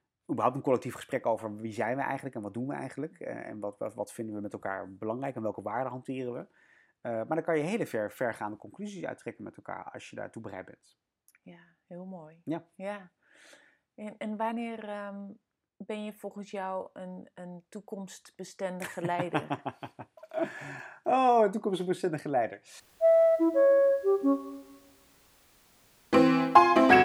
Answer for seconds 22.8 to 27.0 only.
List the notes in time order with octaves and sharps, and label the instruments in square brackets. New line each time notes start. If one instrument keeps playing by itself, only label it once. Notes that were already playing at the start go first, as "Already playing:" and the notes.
[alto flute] E5
E4
C#5
G4
C#4
[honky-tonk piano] E3 C4
F4 G#5 C6
C4 E4
G1 F#4 G#6 C#7 E7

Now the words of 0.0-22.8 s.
überhaupt een collectief gesprek over wie zijn we eigenlijk en wat doen we eigenlijk. Uh, en wat, wat, wat, vinden we met elkaar belangrijk en welke waarden hanteren we. maar dan kan je hele ver, vergaande conclusies uittrekken met elkaar als je daartoe bereid bent. Ja, heel mooi. Ja. ja. En, en wanneer ehm, ben je volgens jou een, een toekomstbestendige leider? oh, toekomstbestendige leider.